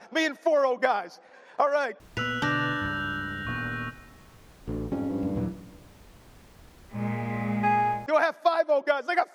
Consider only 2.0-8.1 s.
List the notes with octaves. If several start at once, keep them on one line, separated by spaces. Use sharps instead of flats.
A#2 B3 B4 E6 F#6 F7
B2 D3 D4 G6 A#6
C#2 G2
D#1 A#2 B3 C#6
A1 D2
F2 G#2 F3 G3 C#4
G2
F#2 A2 D3
D#2 A#2 E3 F#3
A#2 G#3
G#4